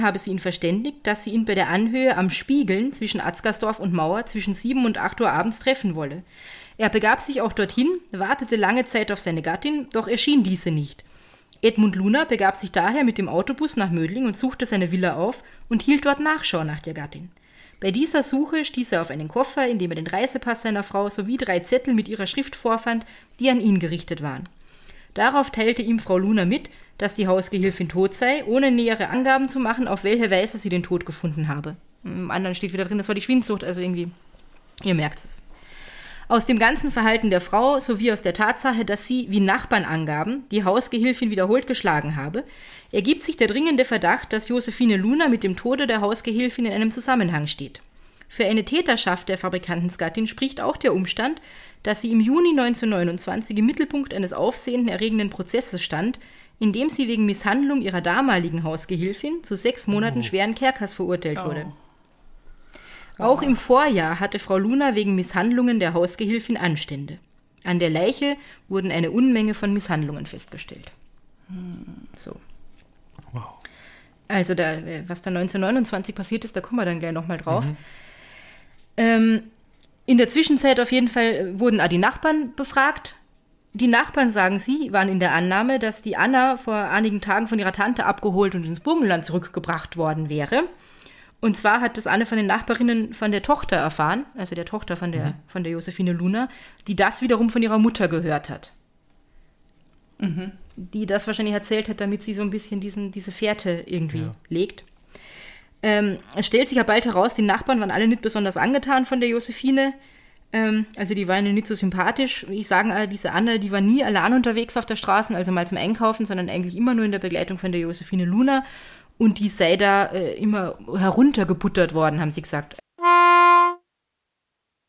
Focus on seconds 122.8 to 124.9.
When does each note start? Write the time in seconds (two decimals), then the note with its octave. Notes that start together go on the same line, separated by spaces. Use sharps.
123.01 F4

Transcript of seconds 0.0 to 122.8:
habe sie ihn verständigt, dass sie ihn bei der Anhöhe am Spiegeln zwischen Atzgersdorf und Mauer zwischen 7 und 8 Uhr abends treffen wolle. Er begab sich auch dorthin, wartete lange Zeit auf seine Gattin, doch erschien diese nicht. Edmund Luna begab sich daher mit dem Autobus nach Mödling und suchte seine Villa auf und hielt dort Nachschau nach der Gattin. Bei dieser Suche stieß er auf einen Koffer, in dem er den Reisepass seiner Frau sowie drei Zettel mit ihrer Schrift vorfand, die an ihn gerichtet waren. Darauf teilte ihm Frau Luna mit, dass die Hausgehilfin tot sei, ohne nähere Angaben zu machen, auf welche Weise sie den Tod gefunden habe. Im anderen steht wieder drin, das war die Schwindsucht, also irgendwie, ihr merkt es. Aus dem ganzen Verhalten der Frau sowie aus der Tatsache, dass sie, wie Nachbarn angaben, die Hausgehilfin wiederholt geschlagen habe, ergibt sich der dringende Verdacht, dass Josephine Luna mit dem Tode der Hausgehilfin in einem Zusammenhang steht. Für eine Täterschaft der Fabrikantensgattin spricht auch der Umstand, dass sie im Juni 1929 im Mittelpunkt eines aufsehenden erregenden Prozesses stand, in dem sie wegen Misshandlung ihrer damaligen Hausgehilfin zu sechs Monaten schweren Kerkers verurteilt wurde. Auch im Vorjahr hatte Frau Luna wegen Misshandlungen der Hausgehilfin Anstände. An der Leiche wurden eine Unmenge von Misshandlungen festgestellt. So. Wow. Also da, äh, was da 1929 passiert ist, da kommen wir dann gleich nochmal drauf. Ähm, in der Zwischenzeit auf jeden Fall äh, wurden auch die Nachbarn befragt. Die Nachbarn, sagen sie, waren in der Annahme, dass die Anna vor einigen Tagen von ihrer Tante abgeholt und ins Burgenland zurückgebracht worden wäre. Und zwar hat das eine von den Nachbarinnen von der Tochter erfahren, also der Tochter von der, von der Josephine Luna, die das wiederum von ihrer Mutter gehört hat. Die das wahrscheinlich erzählt hat, damit sie so ein bisschen diesen, diese Fährte irgendwie Ja. legt. Ähm, es stellt sich ja bald heraus, die Nachbarn waren alle nicht besonders angetan von der Josephine. Ähm, also die waren ihr nicht so sympathisch. Ich alle, diese Anne, die war nie allein unterwegs auf der Straße, also mal zum Einkaufen, sondern eigentlich immer nur in der Begleitung von der Josephine Luna. Und die sei da äh, immer heruntergebuttert worden, haben sie gesagt.